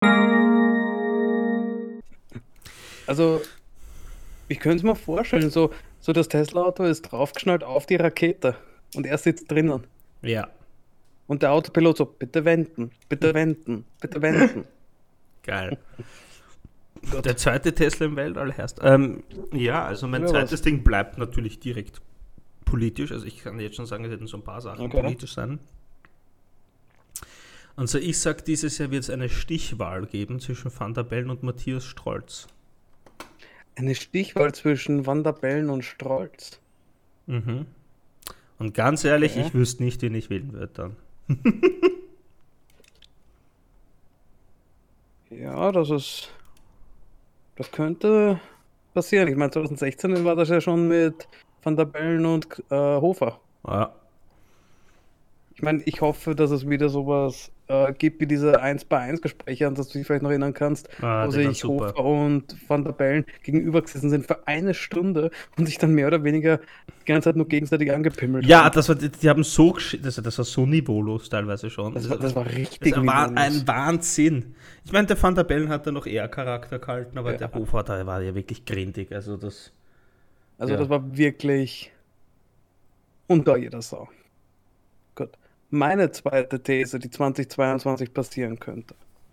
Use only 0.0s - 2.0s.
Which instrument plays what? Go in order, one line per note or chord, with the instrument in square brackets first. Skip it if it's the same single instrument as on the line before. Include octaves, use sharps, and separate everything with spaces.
[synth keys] G#3 A#3 A#6